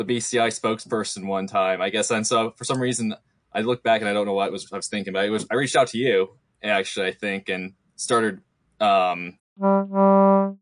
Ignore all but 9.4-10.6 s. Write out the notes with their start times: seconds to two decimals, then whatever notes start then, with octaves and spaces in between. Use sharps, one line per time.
9.59 G3
9.88 G3